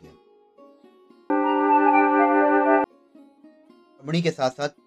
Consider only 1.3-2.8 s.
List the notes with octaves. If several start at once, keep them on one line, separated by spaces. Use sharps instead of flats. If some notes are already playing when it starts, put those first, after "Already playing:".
Already playing: D4 G4 C5
A#5
A5
G#5
G5
F5
D5
E5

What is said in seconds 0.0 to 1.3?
गया।